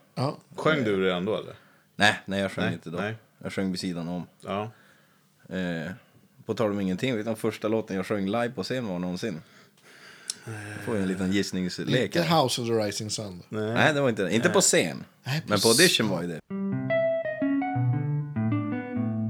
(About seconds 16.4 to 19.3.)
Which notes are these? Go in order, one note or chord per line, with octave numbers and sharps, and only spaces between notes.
G3
C3
E5
D#5
C#4
F#5
B2
D3
A2
D4
B3
A2